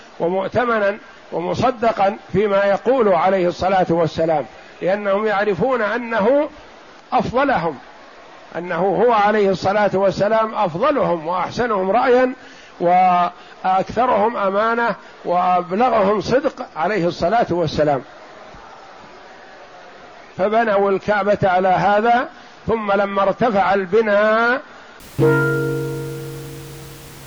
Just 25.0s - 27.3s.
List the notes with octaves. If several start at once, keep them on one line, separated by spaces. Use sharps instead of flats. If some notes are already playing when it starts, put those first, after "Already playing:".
C#3 E4 A#4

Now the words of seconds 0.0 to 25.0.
ومؤتمنا ومصدقا فيما يقول عليه الصلاة والسلام لأنهم يعرفون أنه أفضلهم أنه هو عليه الصلاة والسلام أفضلهم وأحسنهم رايا وأكثرهم أمانة وأبلغهم صدق عليه الصلاة والسلام. فبنوا الكعبة على هذا ثم لما ارتفع البناء